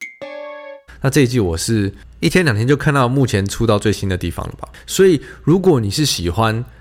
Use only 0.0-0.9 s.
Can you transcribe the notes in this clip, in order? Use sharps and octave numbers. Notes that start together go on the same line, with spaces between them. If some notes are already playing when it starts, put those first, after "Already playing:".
C7 C#7
D4 C#5 G#5